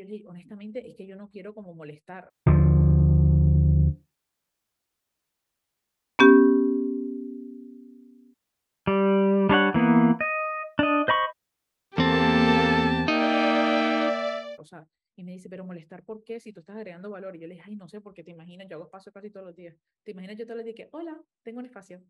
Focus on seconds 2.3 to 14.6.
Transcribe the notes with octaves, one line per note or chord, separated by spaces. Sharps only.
D#2 D3 F3
B3 C#4 G4
G3
G3 D4 C#5 F#5
E3 A#3 B3
D#5
D4 D#5
C5 D#5 B5 C#6
E2 A#3 C4 G4 A4 A5
A#3 D#4 D5 E5 G5